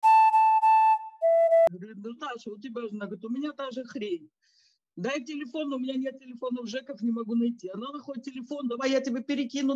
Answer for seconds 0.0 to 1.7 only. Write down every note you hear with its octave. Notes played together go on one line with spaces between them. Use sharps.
A5
A5
A5
E5
E5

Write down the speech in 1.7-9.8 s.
Говорю, ну, Таша, у тебя же, она говорит, у меня та же хрень. Дай телефон, у меня нет телефона в ЖЭКов, не могу найти. Она находит телефон, давай я тебе перекину.